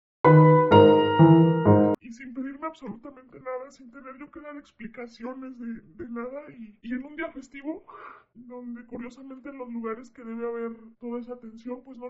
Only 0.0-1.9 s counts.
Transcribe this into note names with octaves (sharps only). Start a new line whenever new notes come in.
D#3 B4 B5
G#2 A#4 A#5
E3
G#2